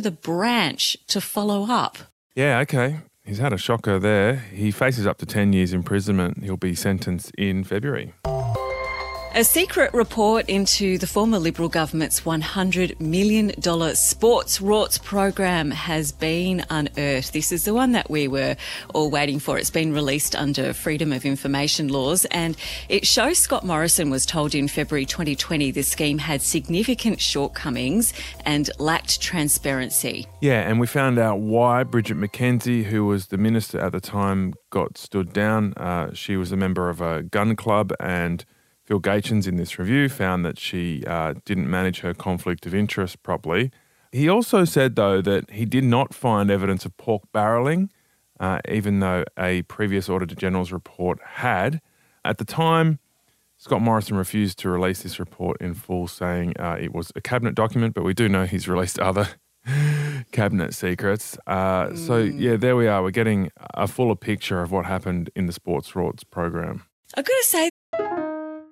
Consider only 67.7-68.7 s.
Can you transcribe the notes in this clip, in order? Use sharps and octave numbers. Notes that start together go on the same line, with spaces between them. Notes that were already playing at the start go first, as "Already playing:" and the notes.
E5
G#4
G#5
F4
D#4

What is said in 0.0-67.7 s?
the branch to follow up. Yeah, okay. He's had a shocker there. He faces up to 10 years imprisonment. He'll be sentenced in February. A secret report into the former Liberal government's $100 million sports rorts program has been unearthed. This is the one that we were all waiting for. It's been released under Freedom of Information laws and it shows Scott Morrison was told in February 2020 the scheme had significant shortcomings and lacked transparency. Yeah, and we found out why Bridget McKenzie, who was the minister at the time, got stood down. Uh, she was a member of a gun club and Phil Gaetjens in this review found that she uh, didn't manage her conflict of interest properly. He also said, though, that he did not find evidence of pork barreling, uh, even though a previous Auditor General's report had. At the time, Scott Morrison refused to release this report in full, saying uh, it was a cabinet document, but we do know he's released other cabinet secrets. Uh, mm. So, yeah, there we are. We're getting a fuller picture of what happened in the Sports Rorts program. I've got to say